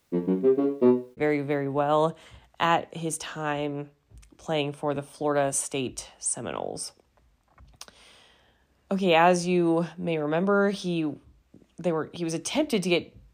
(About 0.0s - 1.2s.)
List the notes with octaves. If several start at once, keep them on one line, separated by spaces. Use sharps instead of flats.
F2
F#2
C3
C#3
B2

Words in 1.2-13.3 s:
very, very well at his time playing for the Florida State Seminoles. Okay, as you may remember, he they were he was attempted to get